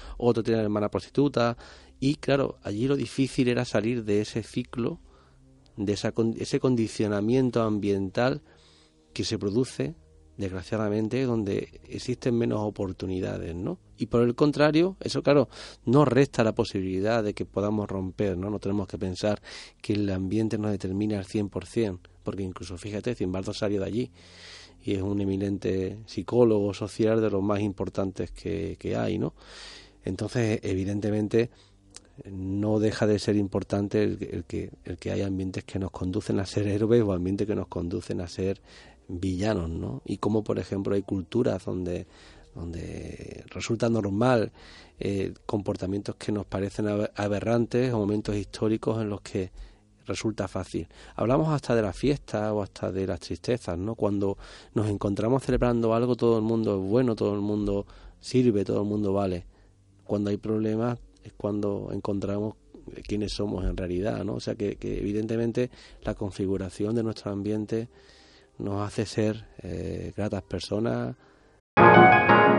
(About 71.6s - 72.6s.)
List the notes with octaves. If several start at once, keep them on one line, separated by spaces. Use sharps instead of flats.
A#2 F3 G#3 C#4 G#5
F#5
G#5
A#2 G#3 C#4 A#5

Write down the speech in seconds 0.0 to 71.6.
otro tenía una hermana prostituta, y claro, allí lo difícil era salir de ese ciclo, de esa, ese condicionamiento ambiental que se produce, desgraciadamente, donde existen menos oportunidades, ¿no? Y por el contrario, eso claro, no resta la posibilidad de que podamos romper, ¿no? No tenemos que pensar que el ambiente nos determina al 100%, porque incluso fíjate, Zimbardo salió de allí y es un eminente psicólogo social de los más importantes que, hay, ¿no? Entonces, evidentemente, no deja de ser importante el, que, el que hay ambientes que nos conducen a ser héroes o ambientes que nos conducen a ser villanos, ¿no? Y como, por ejemplo, hay culturas donde, donde resulta normal eh, comportamientos que nos parecen aberrantes o momentos históricos en los que resulta fácil. Hablamos hasta de la fiesta o hasta de las tristezas, ¿no? Cuando nos encontramos celebrando algo, todo el mundo es bueno, todo el mundo sirve, todo el mundo vale. Cuando hay problemas es cuando encontramos quiénes somos en realidad, ¿no? O sea que, evidentemente la configuración de nuestro ambiente nos hace ser eh, gratas personas,